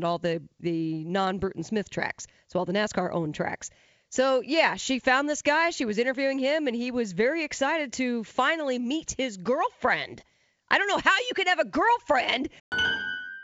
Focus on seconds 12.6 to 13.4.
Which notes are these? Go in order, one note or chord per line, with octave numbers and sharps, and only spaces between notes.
F#6
F#7
G6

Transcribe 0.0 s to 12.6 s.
all the, the non Bruton Smith tracks, so all the NASCAR owned tracks. So, yeah, she found this guy. She was interviewing him, and he was very excited to finally meet his girlfriend. I don't know how you could have a girlfriend